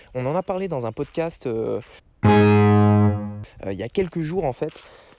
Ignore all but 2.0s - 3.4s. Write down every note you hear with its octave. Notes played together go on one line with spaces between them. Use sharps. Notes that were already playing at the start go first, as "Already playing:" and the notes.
G#2 G#4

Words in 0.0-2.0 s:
On en a parlé dans un podcast euh,